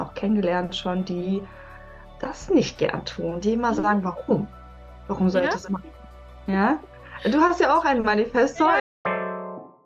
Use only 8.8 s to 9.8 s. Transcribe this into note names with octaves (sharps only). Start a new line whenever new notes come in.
F#3 G#3 A4 C5 D5 E5